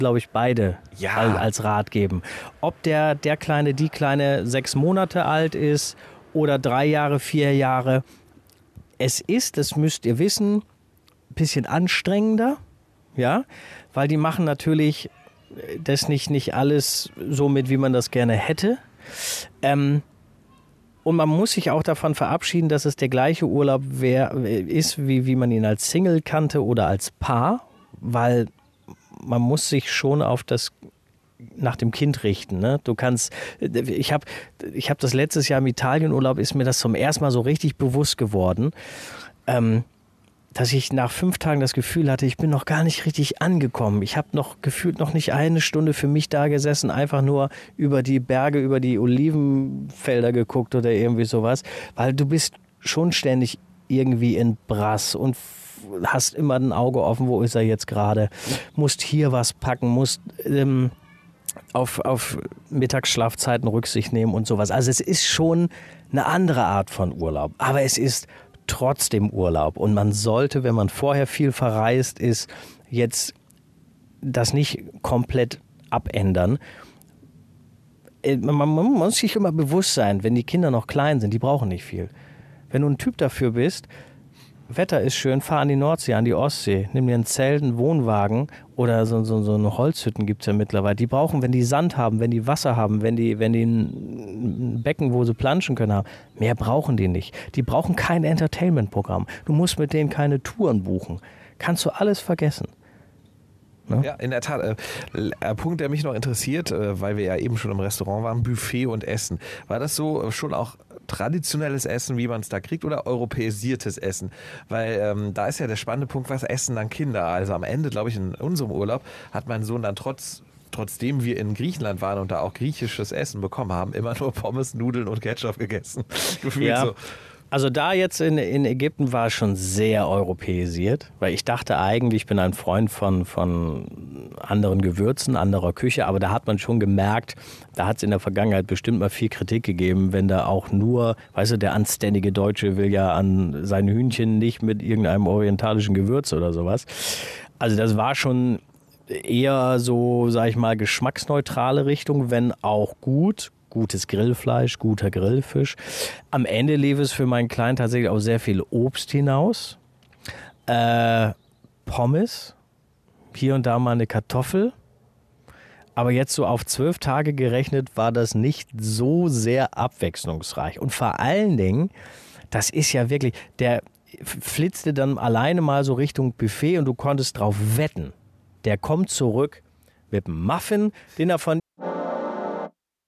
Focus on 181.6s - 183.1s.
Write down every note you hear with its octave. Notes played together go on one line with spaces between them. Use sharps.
F3 F#3 G#3 A#3 C4 D4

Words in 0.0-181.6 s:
glaube ich, beide ja. als Rat geben. Ob der, der Kleine, die Kleine sechs Monate alt ist oder drei Jahre, vier Jahre. Es ist, das müsst ihr wissen, ein bisschen anstrengender, ja, weil die machen natürlich das nicht, nicht alles so mit, wie man das gerne hätte. Ähm, und man muss sich auch davon verabschieden, dass es der gleiche Urlaub wär, ist, wie, wie man ihn als Single kannte oder als Paar, weil man muss sich schon auf das nach dem Kind richten. Ne? Du kannst, ich habe ich hab das letztes Jahr im Italienurlaub, ist mir das zum ersten Mal so richtig bewusst geworden. Ähm, dass ich nach fünf Tagen das Gefühl hatte, ich bin noch gar nicht richtig angekommen. Ich habe noch gefühlt noch nicht eine Stunde für mich da gesessen, einfach nur über die Berge, über die Olivenfelder geguckt oder irgendwie sowas, weil du bist schon ständig irgendwie in Brass und hast immer ein Auge offen, wo ist er jetzt gerade, musst hier was packen, musst ähm, auf, auf Mittagsschlafzeiten Rücksicht nehmen und sowas. Also es ist schon eine andere Art von Urlaub, aber es ist trotzdem Urlaub. Und man sollte, wenn man vorher viel verreist ist, jetzt das nicht komplett abändern. Äh, man, muss sich immer bewusst sein, wenn die Kinder noch klein sind, die brauchen nicht viel. Wenn du ein Typ dafür bist, Wetter ist schön, fahr an die Nordsee, an die Ostsee, nimm dir ein Zelt, einen Wohnwagen oder so, so, so eine Holzhütten gibt es ja mittlerweile. Die brauchen, wenn die Sand haben, wenn die Wasser haben, wenn die, wenn die ein Becken, wo sie planschen können haben, mehr brauchen die nicht. Die brauchen kein Entertainment-Programm. Du musst mit denen keine Touren buchen. Kannst du alles vergessen. Ne? Ja, in der Tat. Äh, Punkt, der mich noch interessiert, äh, weil wir ja eben schon im Restaurant waren, Buffet und Essen. War das so schon auch traditionelles Essen, wie man es da kriegt, oder europäisiertes Essen? Weil ähm, da ist ja der spannende Punkt, was essen dann Kinder? Also am Ende, glaube ich, in unserem Urlaub hat mein Sohn dann trotz trotzdem wir in Griechenland waren und da auch griechisches Essen bekommen haben, immer nur Pommes, Nudeln und Ketchup gegessen. Gefühlt ja. so. Also da jetzt in, in Ägypten war es schon sehr europäisiert, weil ich dachte eigentlich, ich bin ein Freund von, von anderen Gewürzen, anderer Küche, aber da hat man schon gemerkt, da hat es in der Vergangenheit bestimmt mal viel Kritik gegeben, wenn da auch nur, weißt du, der anständige Deutsche will ja an sein Hühnchen nicht mit irgendeinem orientalischen Gewürz oder sowas. Also das war schon eher so, sag ich mal, geschmacksneutrale Richtung, wenn auch gut, gutes Grillfleisch, guter Grillfisch. Am Ende lief es für meinen Kleinen tatsächlich auch sehr viel Obst hinaus. Äh, Pommes, hier und da mal eine Kartoffel. Aber jetzt so auf zwölf Tage gerechnet war das nicht so sehr abwechslungsreich. Und vor allen Dingen, das ist ja wirklich, der flitzte dann alleine mal so Richtung Buffet und du konntest drauf wetten. Der kommt zurück mit einem Muffin, den er von